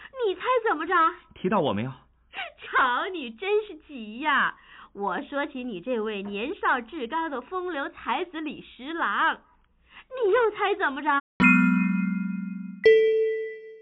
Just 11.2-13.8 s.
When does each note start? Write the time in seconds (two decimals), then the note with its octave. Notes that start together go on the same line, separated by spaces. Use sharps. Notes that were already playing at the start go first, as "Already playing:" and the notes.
11.40 F#3 G#3 B3 F6 C7 D#7
12.84 A4 B6